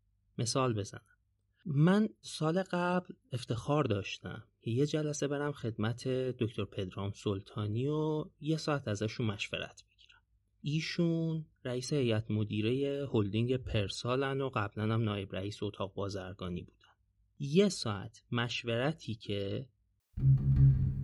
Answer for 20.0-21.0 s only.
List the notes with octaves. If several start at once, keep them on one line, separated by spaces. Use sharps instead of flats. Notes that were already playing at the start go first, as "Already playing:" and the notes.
C#2 C3
C#2 C3
F#1 C#3
G1 F#2
G2